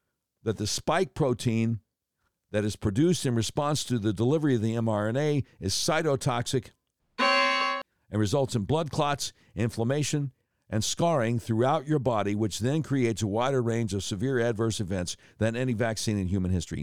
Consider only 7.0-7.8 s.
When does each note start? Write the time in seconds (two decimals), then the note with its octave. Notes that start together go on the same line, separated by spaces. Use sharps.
7.19 C4 C#5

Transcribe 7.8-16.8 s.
and results in blood clots, inflammation, and scarring throughout your body, which then creates a wider range of severe adverse events than any vaccine in human history.